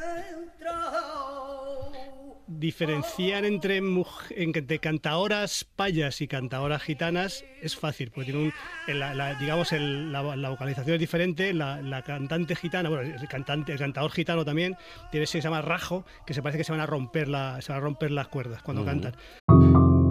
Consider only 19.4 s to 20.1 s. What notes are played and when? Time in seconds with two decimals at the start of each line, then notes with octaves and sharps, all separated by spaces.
19.48 F2 C3 D#3 C#6 D#6
19.74 C6 D6